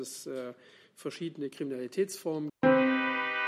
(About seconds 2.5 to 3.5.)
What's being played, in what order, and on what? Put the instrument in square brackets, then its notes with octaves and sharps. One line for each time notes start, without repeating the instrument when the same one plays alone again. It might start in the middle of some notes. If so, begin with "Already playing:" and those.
[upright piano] C4 [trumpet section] D#4 G4 B4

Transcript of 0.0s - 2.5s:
es äh, verschiedene Kriminalitätsformen